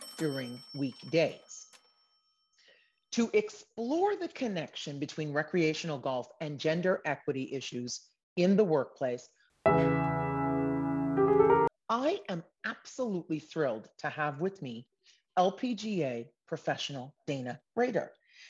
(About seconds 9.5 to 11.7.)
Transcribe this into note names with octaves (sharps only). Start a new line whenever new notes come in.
E2 C#3 E3 E5
G4
G#4
A4
A#4